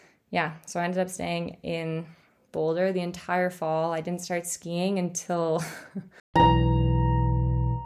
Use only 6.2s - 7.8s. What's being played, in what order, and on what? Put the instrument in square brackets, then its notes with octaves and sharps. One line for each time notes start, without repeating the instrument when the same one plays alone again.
[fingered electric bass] B1 E3 [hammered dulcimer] A#5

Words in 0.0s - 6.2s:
yeah, so I ended up staying in Boulder the entire fall. I didn't start skiing until